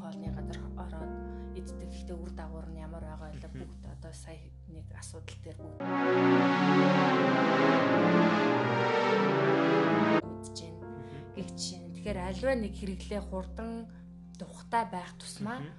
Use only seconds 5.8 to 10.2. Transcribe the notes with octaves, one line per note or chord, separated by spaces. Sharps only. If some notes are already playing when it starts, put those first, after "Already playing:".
Already playing: B2 F#3 C#4
D4
D3 F#3 C#4
C4
C3 E3 G#3
C#4
A2 F3 G#3 D4
G#4
B2 G3 A#4
A4
C#3 E3 G3
G#4
A2 E3 G#3 D#4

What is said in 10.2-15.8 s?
мэдчихээн. Гэх жишээ тэгэхээр альва нэг хэрэглээ хурдан тухтай байх тусмаа